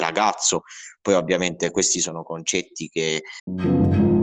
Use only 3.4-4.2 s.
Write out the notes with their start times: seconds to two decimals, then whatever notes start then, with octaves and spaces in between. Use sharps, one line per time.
3.47 F#2
3.64 C#3 F3 B3 F4
3.80 G#1
3.97 G#2 F3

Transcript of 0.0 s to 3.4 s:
ragazzo. Poi ovviamente questi sono concetti che